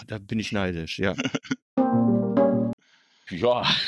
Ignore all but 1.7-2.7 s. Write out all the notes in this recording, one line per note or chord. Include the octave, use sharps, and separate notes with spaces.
A#3 C4
A#2
G3
A#3
G3 C#4
A#2